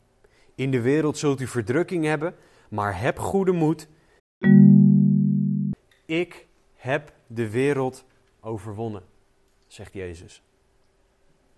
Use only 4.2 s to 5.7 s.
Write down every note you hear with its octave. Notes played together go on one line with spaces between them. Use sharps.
D3 G3 A#3 F#4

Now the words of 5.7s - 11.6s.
Ik heb de wereld overwonnen, zegt Jezus.